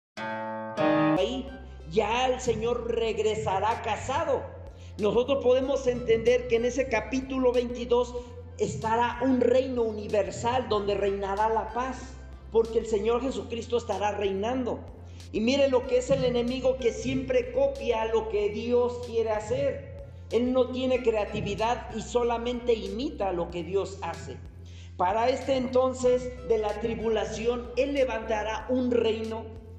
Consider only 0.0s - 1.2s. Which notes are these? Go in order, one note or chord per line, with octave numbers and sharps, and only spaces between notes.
A2
D#3 G#3 D5 D#5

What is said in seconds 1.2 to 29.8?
ahí. Ya el Señor regresará casado. Nosotros podemos entender que en ese capítulo 22 estará un reino universal donde reinará la paz, porque el Señor Jesucristo estará reinando. Y mire lo que es el enemigo que siempre copia lo que Dios quiere hacer. Él no tiene creatividad y solamente imita lo que Dios hace. Para este entonces de la tribulación, Él levantará un reino